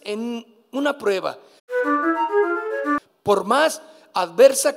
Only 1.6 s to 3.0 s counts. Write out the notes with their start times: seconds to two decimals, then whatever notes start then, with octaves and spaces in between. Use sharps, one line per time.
1.69 B4
1.84 D4
2.02 E4
2.15 A#5
2.29 G#4
2.42 F4
2.55 A4
2.70 C#5
2.84 D4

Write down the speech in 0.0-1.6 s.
en una prueba,